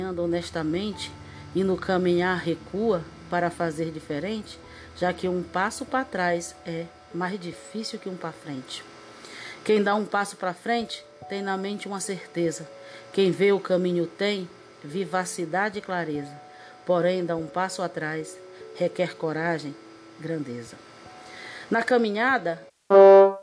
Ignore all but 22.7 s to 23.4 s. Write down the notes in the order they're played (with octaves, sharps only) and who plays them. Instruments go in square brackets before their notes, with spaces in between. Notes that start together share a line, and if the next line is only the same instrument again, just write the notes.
[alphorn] G3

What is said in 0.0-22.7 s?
anda honestamente e no caminhar recua para fazer diferente, já que um passo para trás é mais difícil que um para frente. Quem dá um passo para frente tem na mente uma certeza. Quem vê o caminho tem vivacidade e clareza. Porém, dá um passo atrás requer coragem, grandeza. Na caminhada,